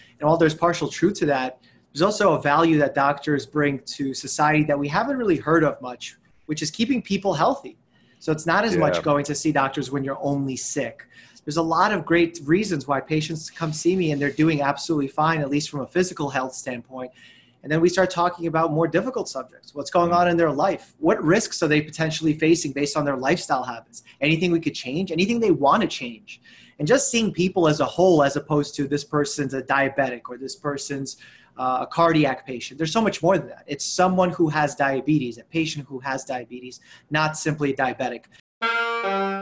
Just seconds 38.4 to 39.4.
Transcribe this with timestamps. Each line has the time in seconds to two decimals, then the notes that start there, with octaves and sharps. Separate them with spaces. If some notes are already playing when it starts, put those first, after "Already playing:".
38.61 A#3
39.04 G3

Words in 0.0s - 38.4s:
And while there's partial truth to that, there's also a value that doctors bring to society that we haven't really heard of much, which is keeping people healthy. So it's not as yeah. much going to see doctors when you're only sick. There's a lot of great reasons why patients come see me and they're doing absolutely fine, at least from a physical health standpoint. And then we start talking about more difficult subjects. What's going on in their life? What risks are they potentially facing based on their lifestyle habits? Anything we could change? Anything they want to change? And just seeing people as a whole, as opposed to this person's a diabetic or this person's uh, a cardiac patient. There's so much more than that. It's someone who has diabetes, a patient who has diabetes, not simply a diabetic.